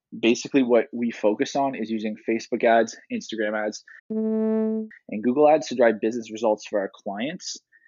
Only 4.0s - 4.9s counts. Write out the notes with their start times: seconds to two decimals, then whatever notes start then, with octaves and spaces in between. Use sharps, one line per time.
4.11 A3